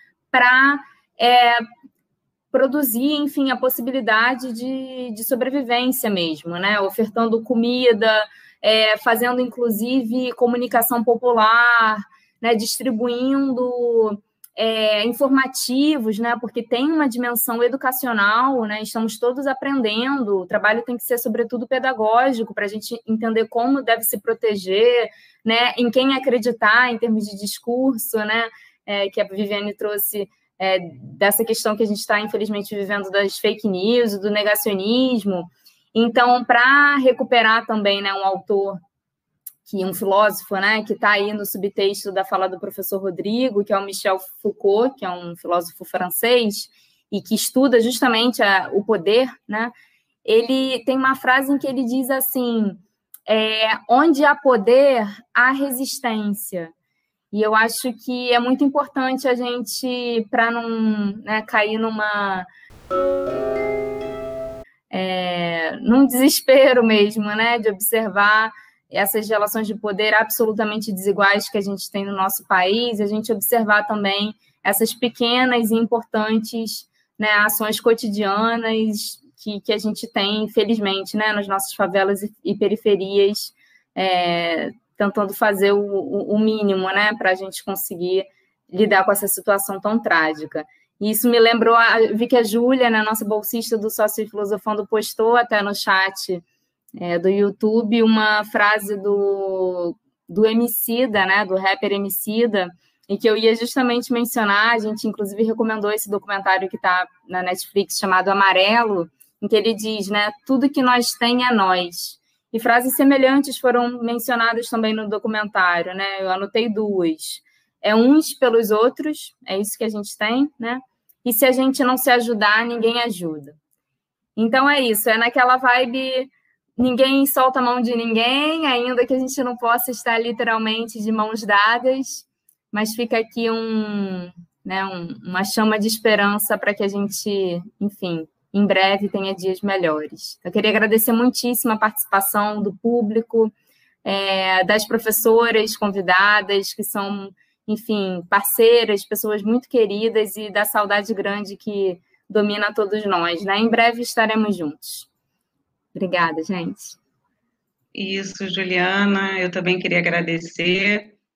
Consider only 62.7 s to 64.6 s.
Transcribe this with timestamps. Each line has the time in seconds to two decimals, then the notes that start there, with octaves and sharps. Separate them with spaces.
62.91 C#4 F#4 C#5 E6
63.26 C3 G#4 D#5
63.56 G#4 C7
64.01 E5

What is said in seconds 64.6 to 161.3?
é, num desespero mesmo, né, de observar essas relações de poder absolutamente desiguais que a gente tem no nosso país, a gente observar também essas pequenas e importantes né, ações cotidianas que, que a gente tem, infelizmente, né, nas nossas favelas e, e periferias, é, tentando fazer o, o, o mínimo, né, para a gente conseguir lidar com essa situação tão trágica. E isso me lembrou, a, vi que a Júlia, né, nossa bolsista do Sócio Filosofando, postou até no chat é, do YouTube uma frase do, do Emicida, né, do rapper Emicida, e que eu ia justamente mencionar, a gente inclusive recomendou esse documentário que está na Netflix chamado Amarelo, em que ele diz, né, tudo que nós tem é nós. E frases semelhantes foram mencionadas também no documentário, né? Eu anotei duas. É uns pelos outros, é isso que a gente tem, né? E se a gente não se ajudar, ninguém ajuda. Então é isso, é naquela vibe ninguém solta a mão de ninguém, ainda que a gente não possa estar literalmente de mãos dadas, mas fica aqui um, né, um, uma chama de esperança para que a gente, enfim, em breve tenha dias melhores. Eu queria agradecer muitíssimo a participação do público, é, das professoras convidadas, que são, enfim, parceiras, pessoas muito queridas e da saudade grande que domina todos nós. Né? Em breve estaremos juntos. Obrigada, gente. Isso, Juliana. Eu também queria agradecer